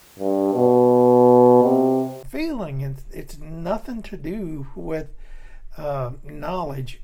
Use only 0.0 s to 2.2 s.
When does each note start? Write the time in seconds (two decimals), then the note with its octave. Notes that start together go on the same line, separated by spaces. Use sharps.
0.19 G2
0.55 B2
1.63 C3